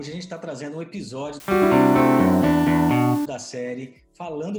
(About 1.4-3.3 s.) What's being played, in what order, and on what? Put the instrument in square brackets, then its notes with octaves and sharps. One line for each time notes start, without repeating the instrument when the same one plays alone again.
[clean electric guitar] G3 [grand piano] F#4
[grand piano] E4
[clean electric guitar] C3 [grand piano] D4
[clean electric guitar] A3 [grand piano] C4
[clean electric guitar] F#2
[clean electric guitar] E2 [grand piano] D4
[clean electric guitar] E2
B2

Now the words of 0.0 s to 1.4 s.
hoje a gente está trazendo um episódio